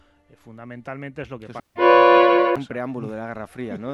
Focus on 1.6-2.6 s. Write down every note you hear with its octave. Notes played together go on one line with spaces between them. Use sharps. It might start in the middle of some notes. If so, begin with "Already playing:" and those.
F4 B4 C#5 D5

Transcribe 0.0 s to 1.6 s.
eh, fundamentalmente es lo que pasa.